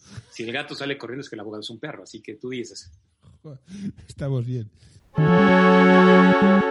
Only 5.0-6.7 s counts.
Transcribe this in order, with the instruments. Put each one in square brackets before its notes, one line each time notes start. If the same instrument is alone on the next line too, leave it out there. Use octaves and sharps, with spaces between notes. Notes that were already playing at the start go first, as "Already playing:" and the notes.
[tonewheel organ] D#3 [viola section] C#4 F#4 A4 C#5
[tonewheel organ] F3
G3
F#3
G3